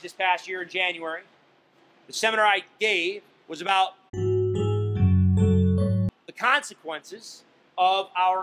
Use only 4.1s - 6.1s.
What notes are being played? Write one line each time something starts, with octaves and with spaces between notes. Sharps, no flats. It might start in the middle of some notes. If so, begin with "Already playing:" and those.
G#2 E3 F#4
G#2 E3 G#4
F#2 C#3 F#3
F#2 C#3 F#3 A4
G#2 F#3 C#5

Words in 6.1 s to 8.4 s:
the consequences of our